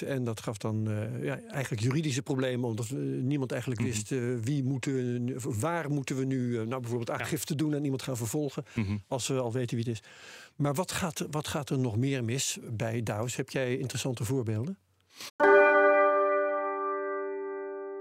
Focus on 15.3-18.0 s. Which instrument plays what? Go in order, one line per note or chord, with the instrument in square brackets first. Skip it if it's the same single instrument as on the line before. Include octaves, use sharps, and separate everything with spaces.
[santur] D4 G4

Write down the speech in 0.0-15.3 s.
En dat gaf dan uh, ja, eigenlijk juridische problemen, omdat uh, niemand eigenlijk mm -hmm. wist uh, wie moeten, waar moeten we nu nou bijvoorbeeld aangifte ja. doen en iemand gaan vervolgen, mm -hmm. als we al weten wie het is. Maar wat gaat, wat gaat er nog meer mis bij DAO's? Heb jij interessante voorbeelden?